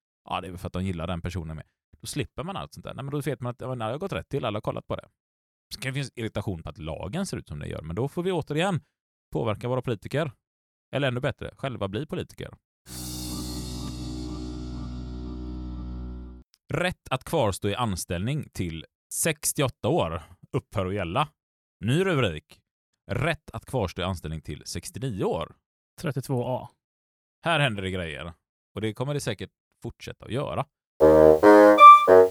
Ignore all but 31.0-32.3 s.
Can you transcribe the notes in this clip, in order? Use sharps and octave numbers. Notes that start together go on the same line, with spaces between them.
D#2
G#2
D6
F#2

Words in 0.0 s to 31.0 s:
Ja, det är väl för att de gillar den personen med. Då slipper man allt sånt där. Nej, men då vet man att ja, det har gått rätt till, alla har kollat på det. Så kan det finnas irritation på att lagen ser ut som den gör, men då får vi återigen påverka våra politiker. Eller ännu bättre, själva bli politiker. Rätt att kvarstå i anställning till 68 år upphör att gälla. Ny rubrik. Rätt att kvarstå i anställning till 69 år. 32A. Här händer det grejer. Och det kommer det säkert fortsätta att göra.